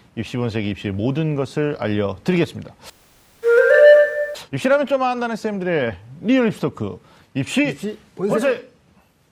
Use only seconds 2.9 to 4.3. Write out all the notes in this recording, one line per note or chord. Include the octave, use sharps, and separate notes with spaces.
A#4
C5
D5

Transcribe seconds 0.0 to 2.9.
입시 본색의 입시의 모든 것을 알려드리겠습니다.